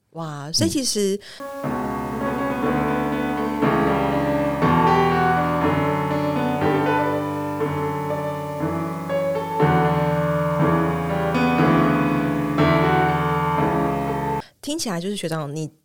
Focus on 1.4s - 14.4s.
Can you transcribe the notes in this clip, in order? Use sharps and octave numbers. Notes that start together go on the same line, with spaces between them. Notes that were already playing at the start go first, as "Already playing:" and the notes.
Already playing: C#4
C#2 B2
A3
C#4
B3
C#4
B3
D2 D3 B3
B3
B3
A3
C#2 C#3 E3 A3
G3
D4
E2 B2 A4
G4
F#4
D4
F#2 D3
D4
B3
G2 D3 G4
A4
B4
D5
D3
F#2
D5
F#2 E3
C#5
A4
E2 D3 F#4
D4
E2 C#3 E3
G3
B3
D2 C#3 E3
E2 D3 E4
F#4
A4
C#2 C#3 E3
A4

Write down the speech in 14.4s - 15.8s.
听起来就是学长你。